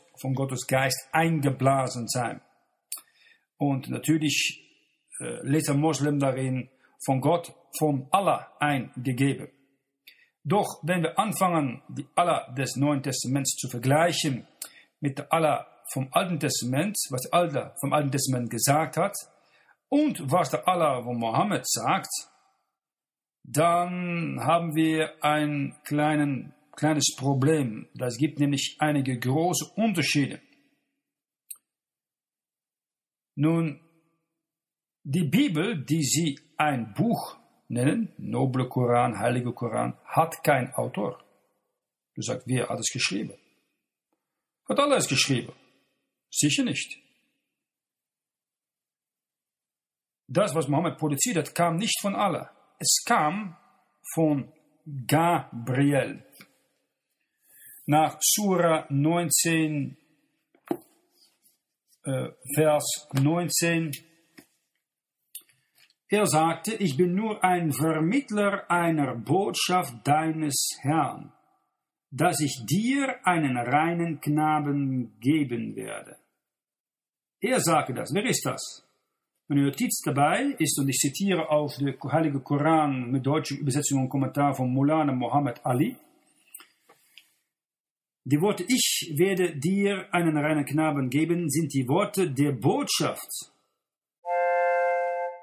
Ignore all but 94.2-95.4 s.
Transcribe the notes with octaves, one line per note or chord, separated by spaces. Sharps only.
C5 F5 A5